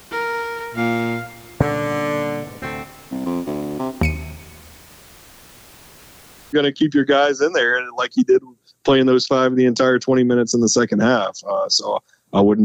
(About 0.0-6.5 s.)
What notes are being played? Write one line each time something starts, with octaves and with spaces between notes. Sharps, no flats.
A#4
A#2 F5
A#2 D3 G3 C#4
G#2 B2
D2 A2 C3 A3 C4
C2
F2
D2
C3
D#2 C#7 D#7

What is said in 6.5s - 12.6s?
gonna keep your guys in there, like he did playing those five the entire 20 minutes in the second half. Uh, so I wouldn't